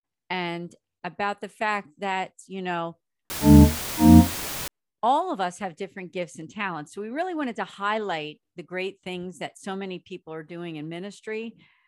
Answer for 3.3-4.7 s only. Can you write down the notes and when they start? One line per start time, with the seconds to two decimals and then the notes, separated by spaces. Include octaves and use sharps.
3.43 D#2 D3 G#3 D4
3.99 F2 F3 A#3 D#4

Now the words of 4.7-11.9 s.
all of us have different gifts and talents. So we really wanted to highlight the great things that so many people are doing in ministry.